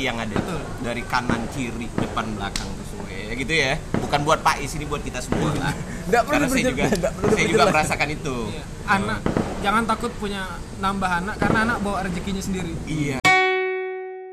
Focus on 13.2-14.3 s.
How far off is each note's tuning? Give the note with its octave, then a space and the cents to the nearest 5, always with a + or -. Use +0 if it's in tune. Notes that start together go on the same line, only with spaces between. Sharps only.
F#4 +20